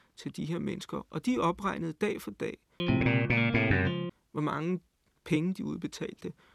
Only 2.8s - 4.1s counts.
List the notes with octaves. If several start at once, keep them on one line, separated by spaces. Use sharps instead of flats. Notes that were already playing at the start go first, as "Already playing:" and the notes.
Already playing: F3
A2 C3
A2
C#2 A#2
C#2
A#2
A#3
A2 C3
C#2 F#2
F3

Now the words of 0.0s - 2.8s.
til de her mennesker. Og de opregnede dag for dag,